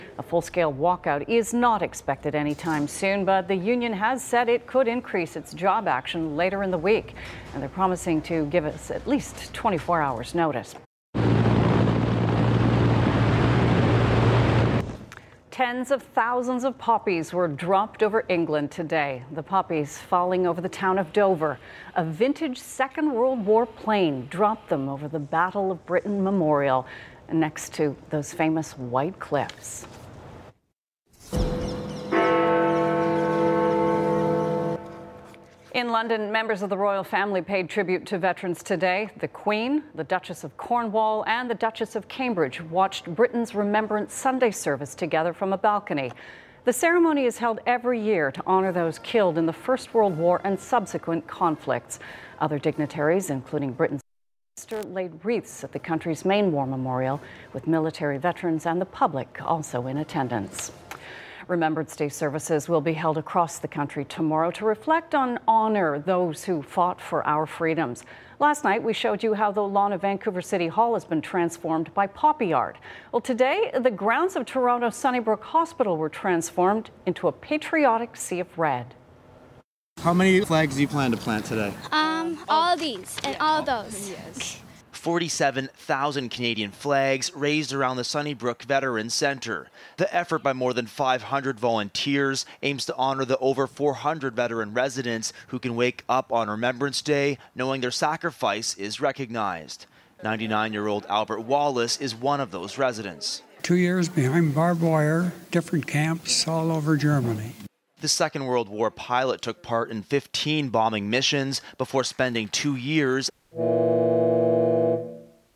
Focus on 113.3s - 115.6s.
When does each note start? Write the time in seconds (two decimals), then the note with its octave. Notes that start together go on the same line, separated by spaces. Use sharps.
113.54 A#2 E3